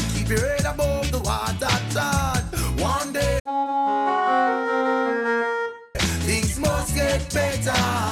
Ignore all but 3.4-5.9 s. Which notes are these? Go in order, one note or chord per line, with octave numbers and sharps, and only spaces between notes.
C#4
C#4
G#3
F#4
C4
A#4
C4
A#4
A#3
A#4